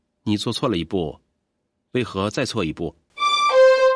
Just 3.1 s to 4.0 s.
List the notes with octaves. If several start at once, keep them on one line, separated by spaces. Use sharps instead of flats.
D6
C5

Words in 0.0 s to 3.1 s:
你做错了一步，为何再错一步？